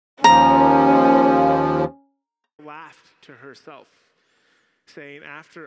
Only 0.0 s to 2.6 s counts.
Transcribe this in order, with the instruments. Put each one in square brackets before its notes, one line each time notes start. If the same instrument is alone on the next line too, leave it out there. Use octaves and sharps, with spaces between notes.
[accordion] D#2 F3 [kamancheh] C#4 [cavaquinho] A#5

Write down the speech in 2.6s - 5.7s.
laughed to herself, saying, After